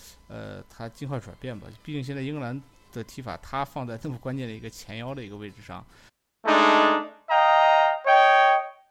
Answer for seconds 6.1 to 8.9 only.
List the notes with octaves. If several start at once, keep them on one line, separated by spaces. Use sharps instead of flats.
G#3 A3 D4 D#4
D#5 F5 G5 A#5
C#5 D#5 G5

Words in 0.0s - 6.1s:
呃，他尽快转变吧。毕竟现在英格兰的踢法，他放在这么关键的一个前腰的一个位置上，